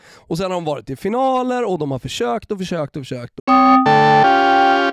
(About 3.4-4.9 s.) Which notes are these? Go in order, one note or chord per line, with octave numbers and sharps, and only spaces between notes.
C4 C#5 G5 D#6
D3 A3 A4 G5
C#4 F4 G4